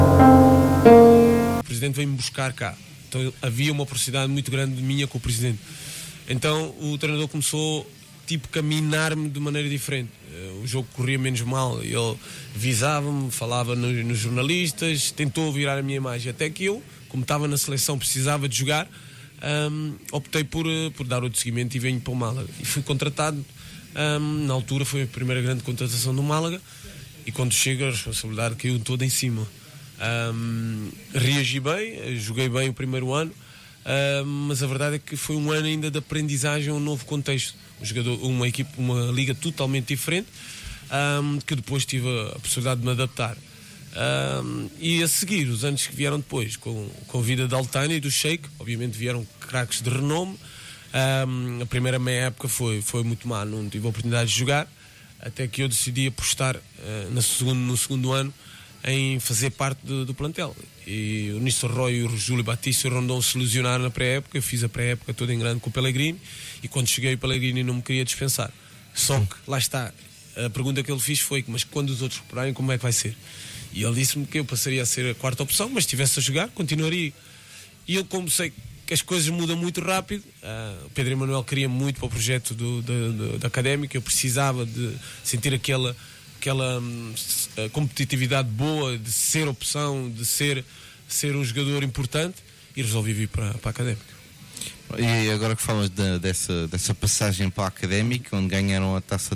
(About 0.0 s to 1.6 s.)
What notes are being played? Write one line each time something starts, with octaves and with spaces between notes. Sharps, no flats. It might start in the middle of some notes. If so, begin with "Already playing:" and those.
Already playing: F#1 F2 D#3
C4
A#3